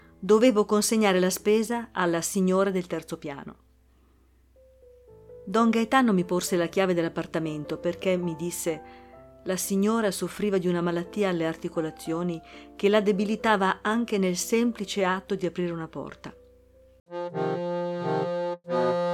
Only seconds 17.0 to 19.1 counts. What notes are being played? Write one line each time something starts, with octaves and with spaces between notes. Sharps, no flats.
F3
C3 D#3 F3
C3 D#3
B2 F3